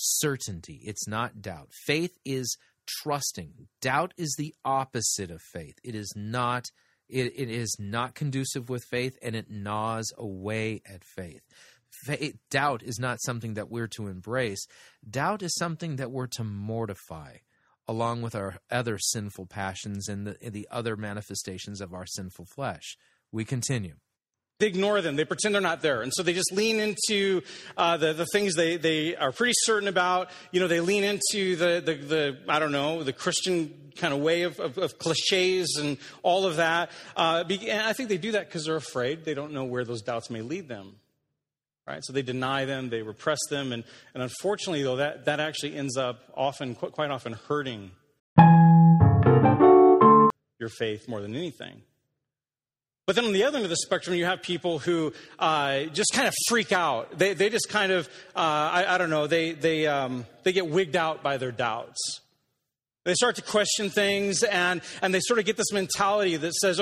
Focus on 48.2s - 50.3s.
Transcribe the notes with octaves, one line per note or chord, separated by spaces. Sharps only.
E3 G#5
F2 G#2 C#3
C3 B3 C#4 F4 A4 A#4
C2 A2 D4 C5 G5
D4 F#4 A4 F5 F#5
D3 A3 A4 C6